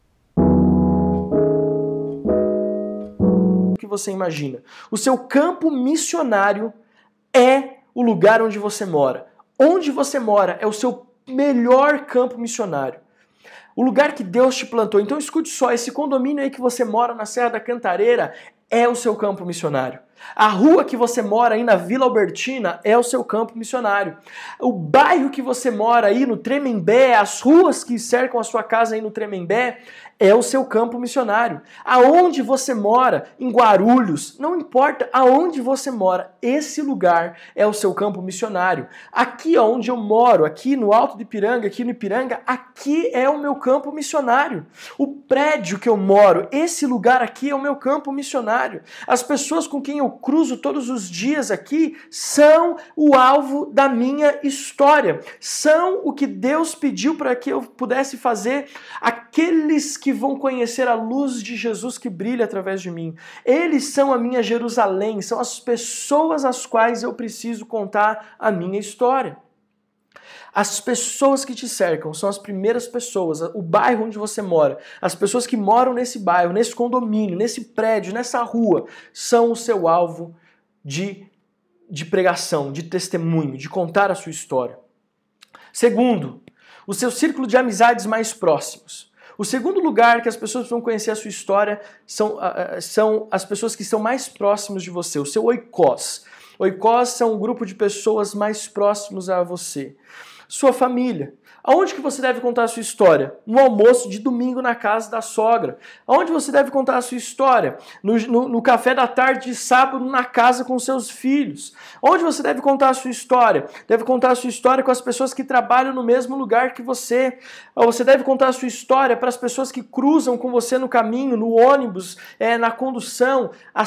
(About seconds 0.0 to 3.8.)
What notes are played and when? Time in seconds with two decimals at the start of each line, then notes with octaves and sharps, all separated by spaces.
0.37 E2 D#3 F#3 B3 E4
1.31 D#3 A3 C#4 G#4 D#5
2.25 G#3 D#4 F#4 B4 D#5
3.19 G#2 F#3 A3 E4 B4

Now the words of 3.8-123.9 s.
que você imagina. O seu campo missionário é o lugar onde você mora. Onde você mora é o seu melhor campo missionário. O lugar que Deus te plantou. Então escute só, esse condomínio aí que você mora na Serra da Cantareira é o seu campo missionário. A rua que você mora aí na Vila Albertina é o seu campo missionário. O bairro que você mora aí no Tremembé, as ruas que cercam a sua casa aí no Tremembé, é o seu campo missionário. Aonde você mora, em Guarulhos, não importa aonde você mora, esse lugar é o seu campo missionário. Aqui onde eu moro, aqui no Alto de Ipiranga, aqui no Ipiranga, aqui é o meu campo missionário. O prédio que eu moro, esse lugar aqui é o meu campo missionário. As pessoas com quem eu cruzo todos os dias aqui são o alvo da minha história. São o que Deus pediu para que eu pudesse fazer aqueles que vão conhecer a luz de Jesus que brilha através de mim. Eles são a minha Jerusalém, são as pessoas às quais eu preciso contar a minha história. As pessoas que te cercam são as primeiras pessoas, o bairro onde você mora, as pessoas que moram nesse bairro, nesse condomínio, nesse prédio, nessa rua, são o seu alvo de, de pregação, de testemunho, de contar a sua história. Segundo, o seu círculo de amizades mais próximos. O segundo lugar que as pessoas vão conhecer a sua história são, uh, são as pessoas que estão mais próximas de você, o seu oikos. Oikos são um grupo de pessoas mais próximos a você. Sua família. Aonde que você deve contar a sua história? No almoço de domingo na casa da sogra. Aonde você deve contar a sua história? No, no, no, café da tarde de sábado na casa com seus filhos. Onde você deve contar a sua história? Deve contar a sua história com as pessoas que trabalham no mesmo lugar que você. Você deve contar a sua história para as pessoas que cruzam com você no caminho, no ônibus, é, na condução.